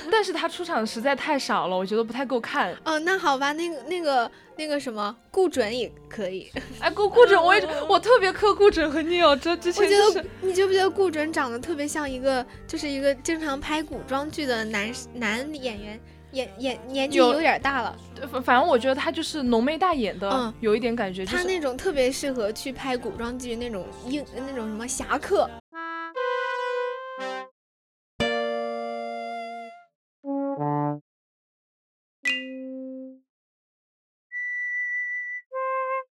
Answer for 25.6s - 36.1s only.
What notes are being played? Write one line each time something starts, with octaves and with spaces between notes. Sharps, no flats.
E4
B4 C5
C5
G3 C4
A#3 D5 F5
C#4
D3
C4 B6 D#7 F7
B6
C5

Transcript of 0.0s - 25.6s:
但是他出场实在太少了，我觉得不太够看。哦，那好吧，那个那个那个什么顾准也可以。哎，顾顾准，我也我特别磕顾准和 Neil，这之我觉前就是得你觉不觉得顾准长得特别像一个，就是一个经常拍古装剧的男男演员，演演年纪有有点大了，反反正我觉得他就是浓眉大眼的，嗯有一点感觉。就是他那种特别适合去拍古装剧那种英那种什么侠客。